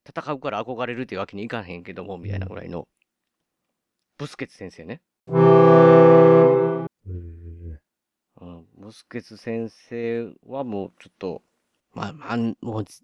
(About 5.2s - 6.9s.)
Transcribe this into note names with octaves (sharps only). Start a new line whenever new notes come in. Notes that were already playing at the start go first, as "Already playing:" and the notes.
C3 E3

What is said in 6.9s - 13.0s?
へーうん。ブスケツ先生はもうちょっと、まあ、まあ、もう